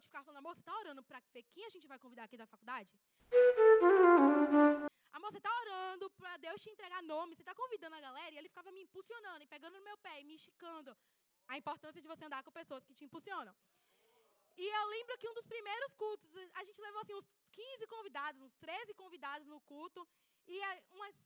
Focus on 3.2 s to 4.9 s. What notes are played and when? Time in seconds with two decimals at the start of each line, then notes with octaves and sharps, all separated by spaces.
3.33 B4
3.57 A4
3.81 F4
3.90 G4
3.97 F#4
4.04 F4
4.18 C#4
4.28 D4
4.51 D4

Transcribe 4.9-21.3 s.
Amor, você está orando para Deus te entregar nome, você está convidando a galera? E ele ficava me impulsionando e pegando no meu pé e me esticando. A importância de você andar com pessoas que te impulsionam. E eu lembro que um dos primeiros cultos, a gente levou assim uns 15 convidados, uns 13 convidados no culto, e umas